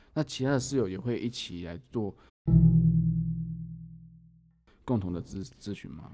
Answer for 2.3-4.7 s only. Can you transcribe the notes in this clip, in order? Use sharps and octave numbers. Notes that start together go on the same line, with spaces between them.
B1 B2 D#3 E3